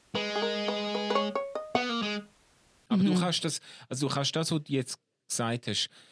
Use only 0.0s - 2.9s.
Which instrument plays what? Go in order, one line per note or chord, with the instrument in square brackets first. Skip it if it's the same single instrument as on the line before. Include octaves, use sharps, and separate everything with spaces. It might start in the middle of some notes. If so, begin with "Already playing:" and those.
[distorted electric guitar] G#3 [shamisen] B4
[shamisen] G#4
A#4
B4
B4
B4
C#5
C#5
D#5
[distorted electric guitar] B3 [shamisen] F#5
[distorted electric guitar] A#3
G#3